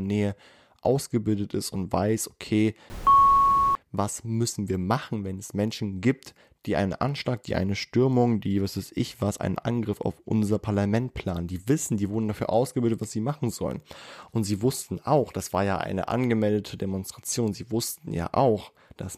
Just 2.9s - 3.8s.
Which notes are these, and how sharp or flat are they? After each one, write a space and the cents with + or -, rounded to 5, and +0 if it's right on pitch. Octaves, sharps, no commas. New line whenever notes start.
C#6 -5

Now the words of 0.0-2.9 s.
Nähe ausgebildet ist und weiß, okay,